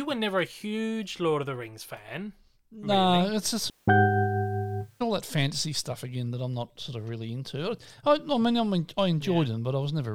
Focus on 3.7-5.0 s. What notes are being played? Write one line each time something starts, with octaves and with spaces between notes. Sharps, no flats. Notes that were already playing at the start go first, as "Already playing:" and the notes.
G#2 G4 F#5 G6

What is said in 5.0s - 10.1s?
all that fantasy stuff again that I'm not sort of really into. I, I mean, I mean, I enjoyed them, but I was never